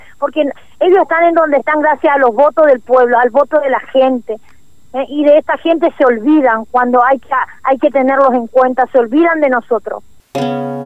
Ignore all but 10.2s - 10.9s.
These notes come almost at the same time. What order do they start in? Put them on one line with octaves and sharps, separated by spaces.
C#3 B3 C#4